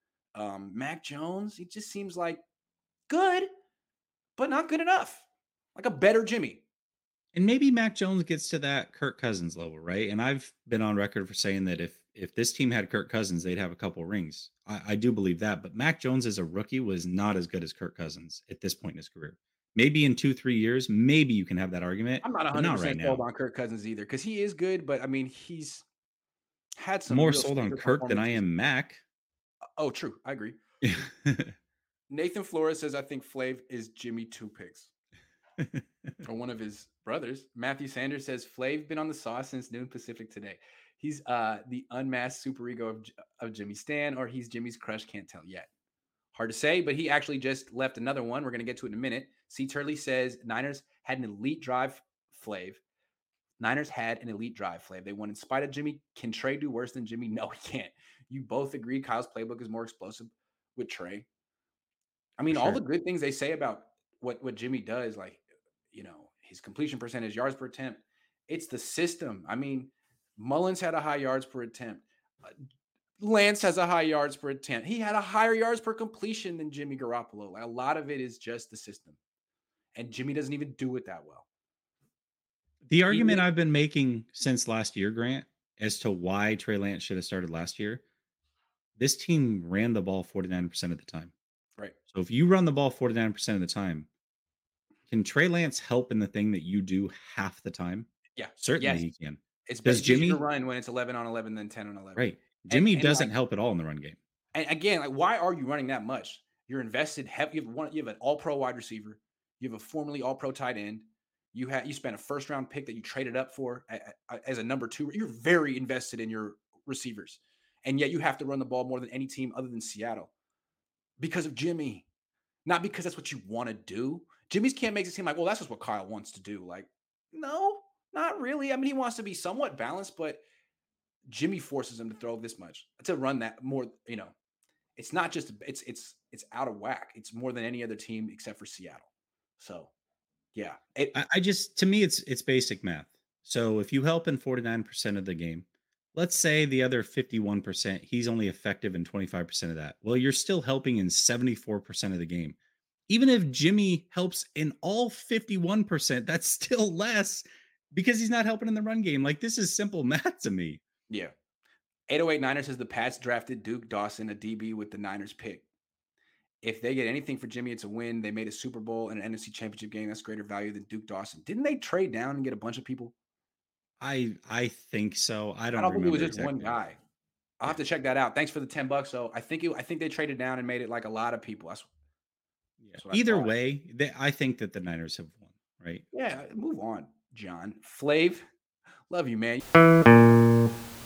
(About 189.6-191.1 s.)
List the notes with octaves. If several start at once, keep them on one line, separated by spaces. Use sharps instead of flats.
E3
A#2